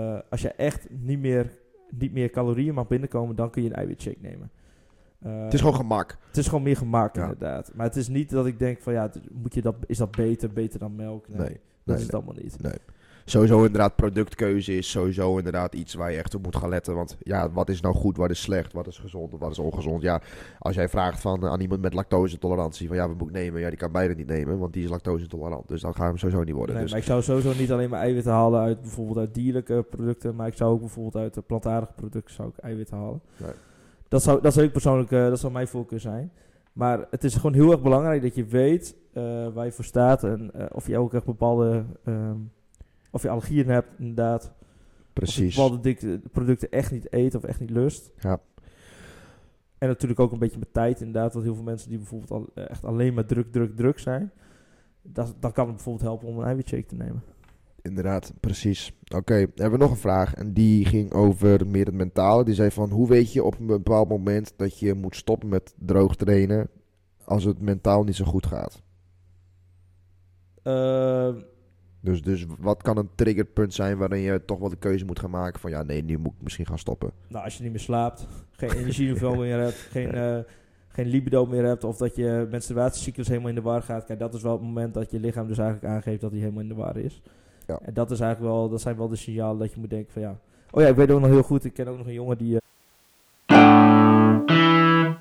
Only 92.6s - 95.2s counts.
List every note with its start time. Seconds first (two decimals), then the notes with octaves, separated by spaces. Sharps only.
93.51 A2 D4 F#5 G5
94.50 E3